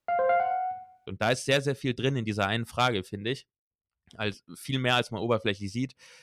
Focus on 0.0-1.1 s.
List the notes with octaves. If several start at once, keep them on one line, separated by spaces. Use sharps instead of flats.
F5
C5
F5
F#5